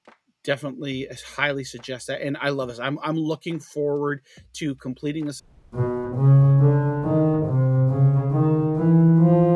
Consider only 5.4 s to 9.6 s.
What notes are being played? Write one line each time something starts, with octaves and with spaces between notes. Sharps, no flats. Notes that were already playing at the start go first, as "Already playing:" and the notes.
B2
C#3
D3
D#3
C3
C#3
D#3
E3
F3